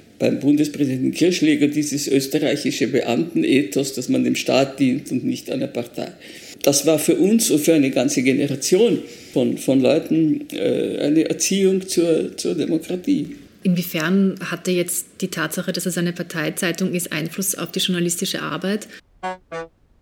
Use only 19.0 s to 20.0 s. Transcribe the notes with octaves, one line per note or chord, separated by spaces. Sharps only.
F#3
E3